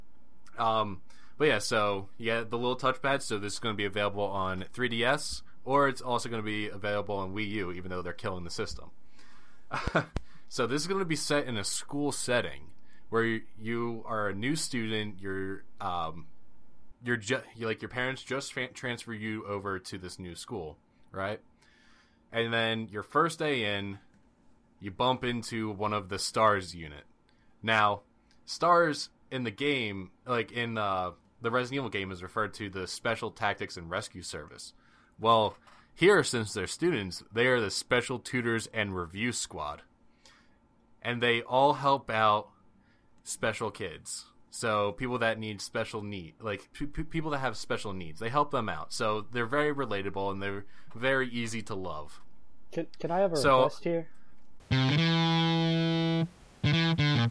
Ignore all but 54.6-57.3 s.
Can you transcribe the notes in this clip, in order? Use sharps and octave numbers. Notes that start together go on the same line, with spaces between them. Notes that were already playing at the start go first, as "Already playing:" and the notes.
C3
D3
E3
D3
E3
D3
A#2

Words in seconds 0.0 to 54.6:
um, but yeah, so yeah, the little touchpad. So this is going to be available on 3DS, or it's also going to be available on Wii U, even though they're killing the system. so this is going to be set in a school setting where you, are a new student. You're um, you're just like your parents just tra- transfer you over to this new school, right? And then your first day in, you bump into one of the stars unit. Now, stars in the game, like in uh, the Resident Evil game, is referred to the Special Tactics and Rescue Service. Well, here, since they're students, they are the Special Tutors and Review Squad, and they all help out special kids. So people that need special need, like p- people that have special needs, they help them out. So they're very relatable and they're very easy to love. Can, can I have a So- request here?